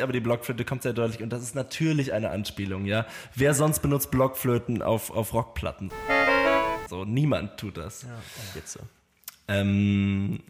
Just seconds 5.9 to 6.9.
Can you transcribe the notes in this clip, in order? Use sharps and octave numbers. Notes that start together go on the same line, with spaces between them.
A4
C#4 D#5 F5
C#4 A#4 C5
E4 B4 C#5
A4